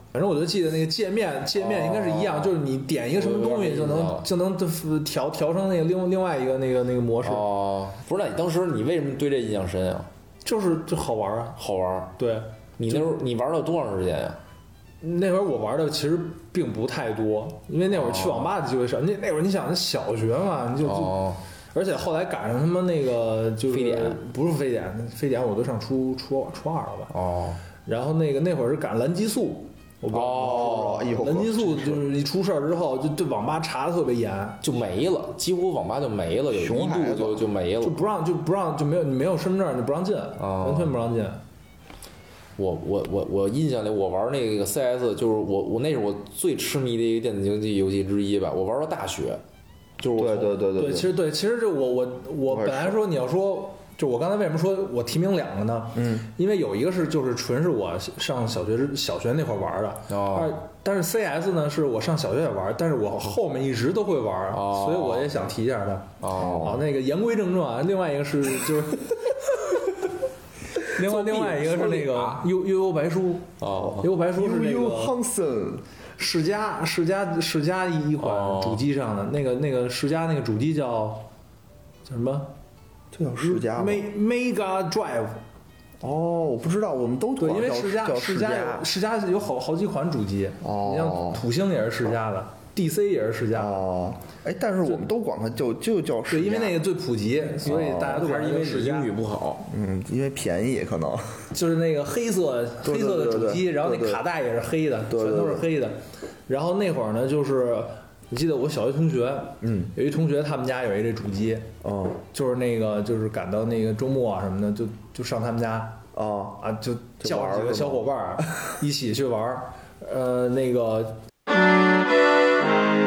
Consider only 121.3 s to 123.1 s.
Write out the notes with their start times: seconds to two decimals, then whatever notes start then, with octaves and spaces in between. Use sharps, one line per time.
121.49 F#3 A3 D4
122.06 D4 F#4 B4 E5
122.63 D#3 G#3 C4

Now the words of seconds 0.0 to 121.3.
反正我就记得那个界面，界面应该是一样，就是你点一个什么东西就能哦就能调调成那个另另外一个那个那个模式，哦，不是，那你当时你为什么对这印象深啊？就是就好玩啊。好玩。对，你那时候你玩了多长时间呀？那会儿我玩的其实并不太多，因为那会儿去网吧的机会少。那那会儿你想，那小学嘛，你就就哦，而且后来赶上他妈那个就是非典不是非典，非典我都上初初初二了吧。哦，然后那个那会儿是赶上蓝激素，我不知道哦蓝激素就是一出事儿之后，就对网吧查的特别严，就没了，几乎网吧就没了，有一度就就没了就。不让就不让就没有你没有身份证你不让进，哦完全不让进。我我我我印象里，我玩那个 CS，就是我我那是我最痴迷的一个电子竞技游戏之一吧。我玩到大学，就是我对从对对对，其实对，其实这我我我本来说你要说，就我刚才为什么说我提名两个呢？嗯，因为有一个是就是纯是我上小学之小学那会儿玩的，哦。而但是 CS 呢是我上小学也玩，但是我后面一直都会玩，哦。所以我也想提一下它。哦。啊，那个言归正传啊，另外一个是就是。另外，另外一个是那个悠悠悠白书。哦。悠悠白书是那个 Hansen，世嘉世嘉世嘉一一款哦。主机上的那个那个世嘉那个主机叫叫什么 就叫世嘉吗？Me Mega Drive，哦，我不知道，我们都对，因为叫世嘉世嘉有世嘉有好好几款主机，哦你像土星也是世嘉的，DC 也是世嘉的，哦，哎，但是我们都管它就就叫世因为那个最普及，所以大家都管它还是因为叫世嘉你英语。不好。嗯，因为便宜可能，就是那个黑色黑色的主机，然后那卡带也是黑的，全都是黑的。然后那会儿呢，就是我记得我小学同学，嗯，有一同学他们家有一这主机，哦。就是那个就是赶到那个周末啊什么的，就就上他们家哦，啊，就就叫上几个小伙伴儿一起去玩儿，呃，那个